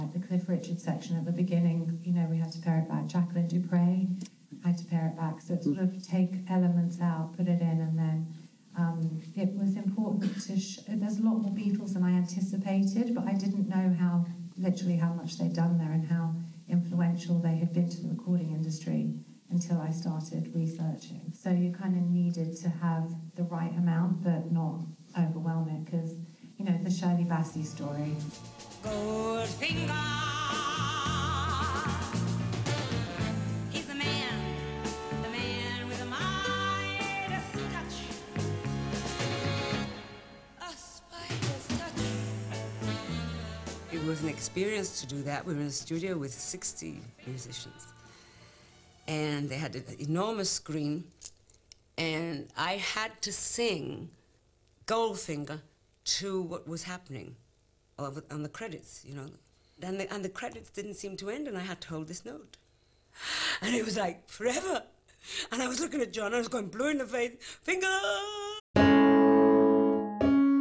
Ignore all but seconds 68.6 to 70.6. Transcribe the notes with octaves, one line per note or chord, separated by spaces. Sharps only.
A2 G#3 C#4
C#4